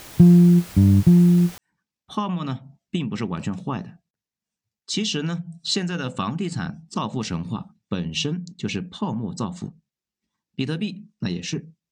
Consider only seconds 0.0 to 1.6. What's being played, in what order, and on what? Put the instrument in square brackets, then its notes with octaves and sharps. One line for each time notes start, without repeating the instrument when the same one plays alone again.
[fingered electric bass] F3
G2
F3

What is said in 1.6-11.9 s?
泡沫呢并不是完全坏的。其实呢，现在的房地产造富神话本身就是泡沫造富，比特币那也是，